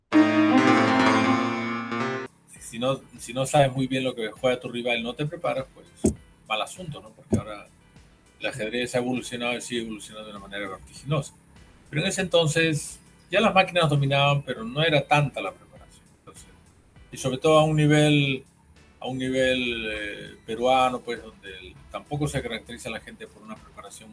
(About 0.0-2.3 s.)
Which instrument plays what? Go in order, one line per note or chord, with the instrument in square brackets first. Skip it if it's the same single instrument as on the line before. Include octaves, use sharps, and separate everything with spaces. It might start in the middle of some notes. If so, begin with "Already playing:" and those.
[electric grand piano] A2 [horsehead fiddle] D#4
[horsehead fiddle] C4
[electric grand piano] C3
A#2
A2
F#2
F#2
A2
A#2
A#2
C3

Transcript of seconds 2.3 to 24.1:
si no, si no, sabes muy bien lo que juega tu rival no te preparas, pues mal asunto, ¿no? Porque ahora el ajedrez ha evolucionado y sigue evolucionando de una manera vertiginosa. Pero en ese entonces ya las máquinas dominaban, pero no era tanta la preparación. y sobre todo a un nivel a un nivel eh, peruano, pues donde tampoco se caracteriza la gente por una preparación